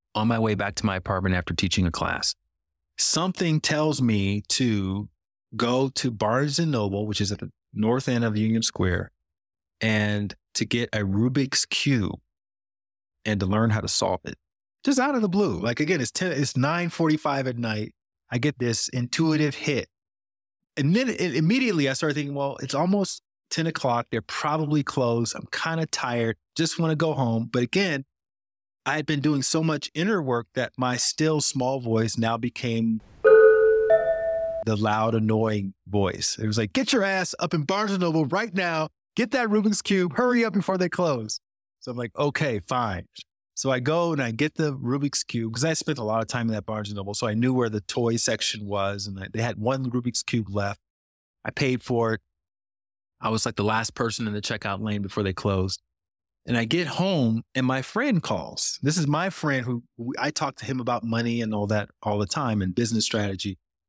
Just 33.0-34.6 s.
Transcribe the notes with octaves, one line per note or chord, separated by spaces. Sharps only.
A4 C5 F#6
E5